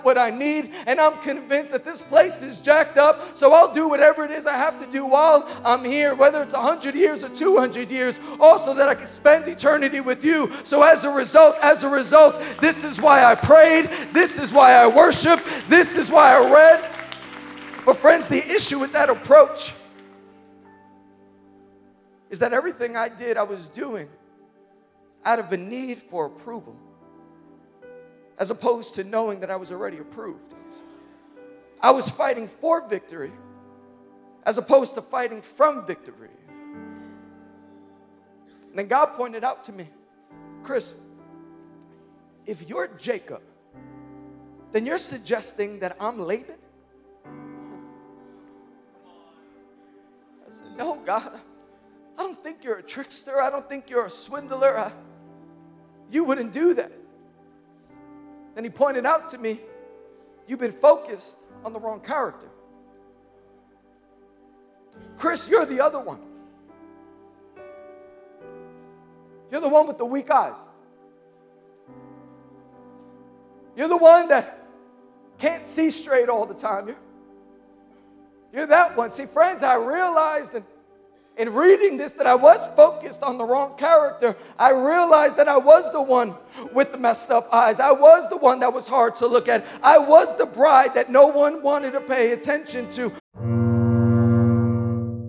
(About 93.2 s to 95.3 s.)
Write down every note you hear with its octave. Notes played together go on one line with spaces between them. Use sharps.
G2 A#2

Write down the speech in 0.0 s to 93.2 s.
what I need, and I'm convinced that this place is jacked up. So I'll do whatever it is I have to do while I'm here, whether it's 100 years or 200 years, also that I can spend eternity with you. So as a result, as a result, this is why I prayed, this is why I worship, this is why I read. But, friends, the issue with that approach is that everything I did, I was doing out of a need for approval, as opposed to knowing that I was already approved. I was fighting for victory, as opposed to fighting from victory. And then God pointed out to me, Chris, if you're Jacob, then you're suggesting that I'm Laban? I said, No, God, think you're a trickster. I don't think you're a swindler. I, you wouldn't do that. And he pointed out to me, You've been focused on the wrong character. Chris, you're the other one. You're the one with the weak eyes. You're the one that can't see straight all the time. You're, you're that one. See, friends, I realized that in reading this that I was focused on the wrong character. I realized that I was the one with the messed up eyes. I was the one that was hard to look at. I was the bride that no one wanted to pay attention to.